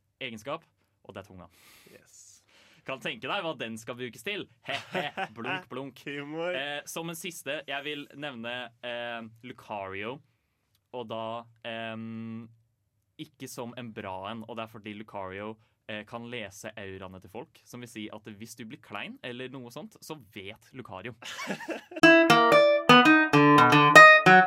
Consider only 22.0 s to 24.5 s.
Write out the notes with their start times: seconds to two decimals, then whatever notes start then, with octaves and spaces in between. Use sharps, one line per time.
22.03 E4
22.30 A#3
22.52 D5
22.89 B3
23.05 D#4
23.33 D3
23.58 B2
23.72 D3
23.95 D#5
24.26 F#3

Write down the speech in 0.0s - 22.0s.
egenskap, og det er tunga. Kan tenke deg hva den skal brukes til. He-he, blunk, blunk. Eh, som en siste, jeg vil nevne eh, Lucario. Og da eh, ikke som en bra en, og det er fordi Lucario eh, kan lese auraene til folk. Som vil si at hvis du blir klein, eller noe sånt, så vet Lucario.